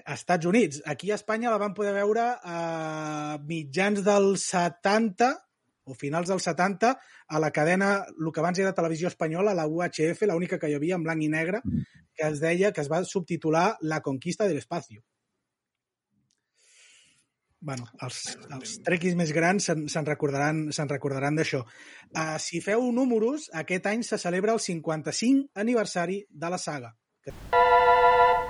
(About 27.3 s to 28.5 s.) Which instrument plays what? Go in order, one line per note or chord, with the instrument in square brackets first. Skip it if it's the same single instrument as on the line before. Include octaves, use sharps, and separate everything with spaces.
[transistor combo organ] B4 F5 A5 B5